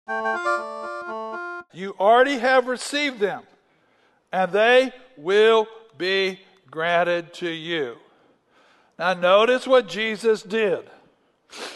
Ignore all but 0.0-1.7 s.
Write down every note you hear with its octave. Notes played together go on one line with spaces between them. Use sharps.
A3 G5
G5
F4 F5
D5
A3
F4
A3
F4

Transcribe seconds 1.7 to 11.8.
You already have received them, and they will be granted to you. Now, notice what Jesus did.